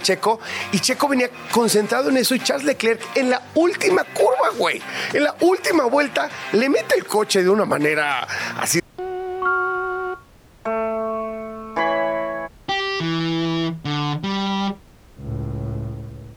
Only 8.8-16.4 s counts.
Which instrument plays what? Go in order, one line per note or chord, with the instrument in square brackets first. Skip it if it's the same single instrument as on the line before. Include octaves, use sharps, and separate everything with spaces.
[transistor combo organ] F#4
[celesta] C#6 F6
[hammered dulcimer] A3
E3 C#5 B5
[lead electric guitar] G4
E3
D3
G3
[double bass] C#2 A2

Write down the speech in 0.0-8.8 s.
Checo. Y Checo venía concentrado en eso y Charles Leclerc en la última curva, güey, en la última vuelta, le mete el coche de una manera así